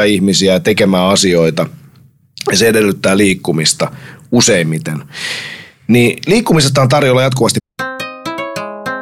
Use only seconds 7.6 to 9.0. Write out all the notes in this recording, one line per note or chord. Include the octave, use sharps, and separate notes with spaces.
C4
D#5
E4
C#5
G#3
C4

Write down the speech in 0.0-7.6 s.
ihmisiä ja tekemään asioita. Ja se edellyttää liikkumista useimmiten. Niin liikkumisesta on tarjolla jatkuvasti